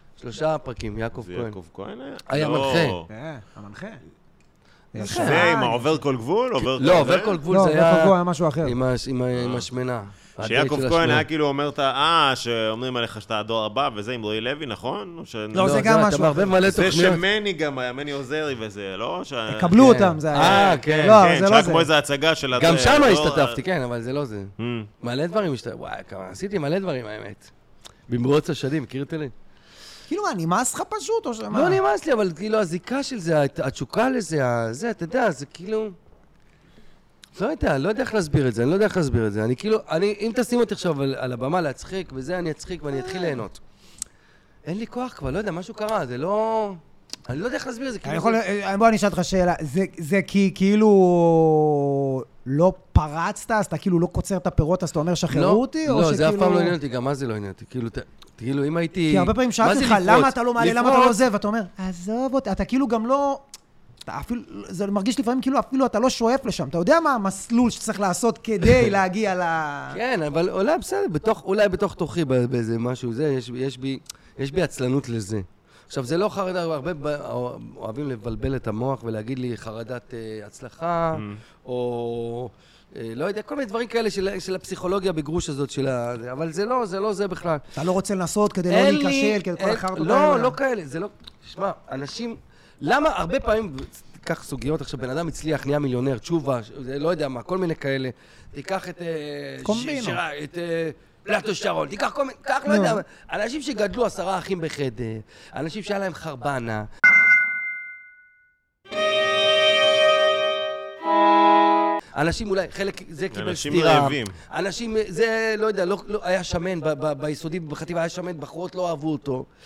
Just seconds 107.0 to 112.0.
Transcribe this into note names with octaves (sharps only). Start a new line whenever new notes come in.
F#6 C7
G4 C#5 D#5
G#3 E4